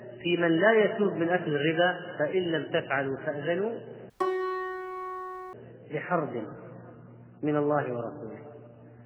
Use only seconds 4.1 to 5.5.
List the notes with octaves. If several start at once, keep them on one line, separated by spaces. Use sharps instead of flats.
F#4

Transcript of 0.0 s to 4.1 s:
في من لا يتوب من أكل الربا فإن لم تفعلوا فأذنوا